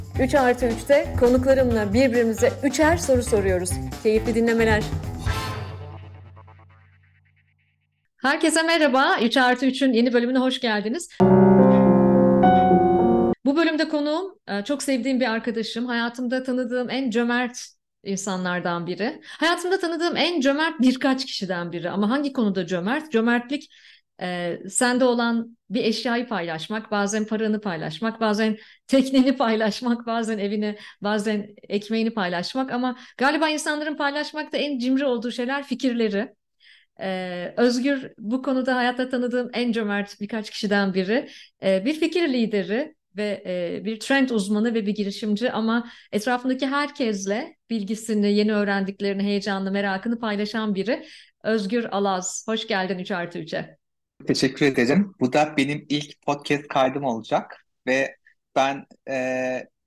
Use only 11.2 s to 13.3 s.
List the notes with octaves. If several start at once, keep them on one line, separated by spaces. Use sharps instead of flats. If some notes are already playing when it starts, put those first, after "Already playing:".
Already playing: C2 F#3 F5
C2
C4
F3
C4
F#2 F#5
F3
A#3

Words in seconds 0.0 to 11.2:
3 artı 3'te konuklarımla birbirimize üçer soru soruyoruz. Keyifli dinlemeler. Herkese merhaba. 3 artı 3'ün yeni bölümüne hoş geldiniz.